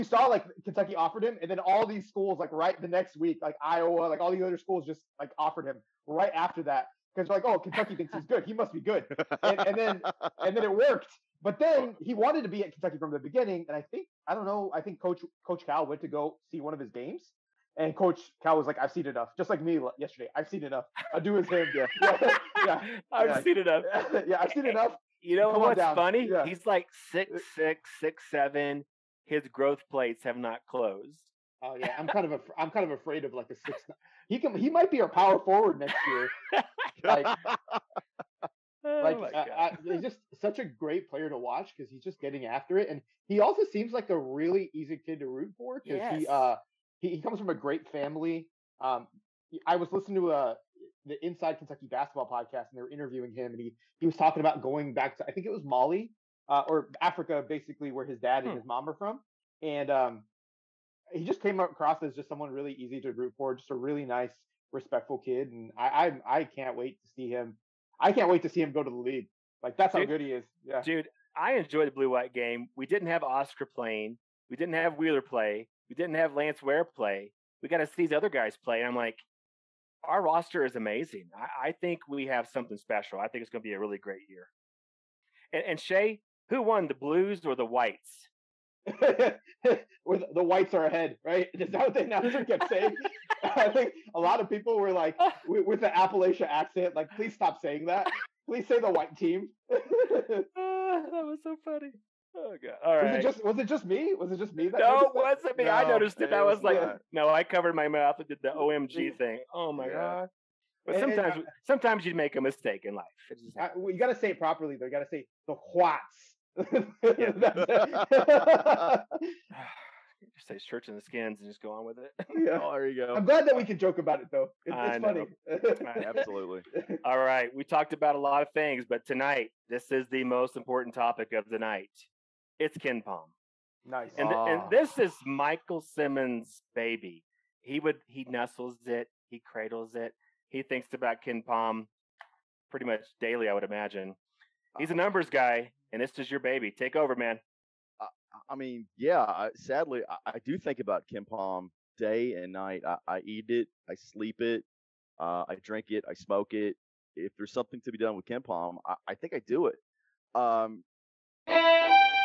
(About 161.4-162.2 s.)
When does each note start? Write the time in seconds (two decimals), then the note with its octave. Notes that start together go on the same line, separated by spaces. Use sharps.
161.51 E4
161.89 G5